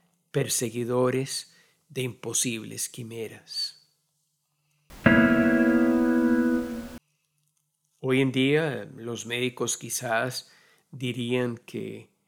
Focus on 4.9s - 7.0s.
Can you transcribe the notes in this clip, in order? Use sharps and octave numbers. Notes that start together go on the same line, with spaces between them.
A#3 B3 E4 C#5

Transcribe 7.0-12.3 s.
Hoy en día los médicos quizás dirían que